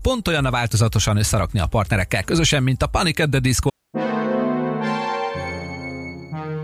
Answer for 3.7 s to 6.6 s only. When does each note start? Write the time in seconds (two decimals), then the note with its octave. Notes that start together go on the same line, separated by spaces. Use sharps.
3.94 D#3 A3 B3 F#4 C5
4.78 A#4 C#5 G5 A5 C6
5.33 F2 C#3 C#7
6.31 D#3